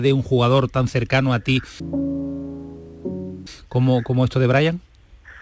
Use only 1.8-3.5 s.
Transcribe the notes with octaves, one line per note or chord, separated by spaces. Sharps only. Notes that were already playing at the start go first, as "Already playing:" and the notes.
Already playing: E2 C#3 E3
C#4
F#2 D3 F#3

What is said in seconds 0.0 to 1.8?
de un jugador tan cercano a ti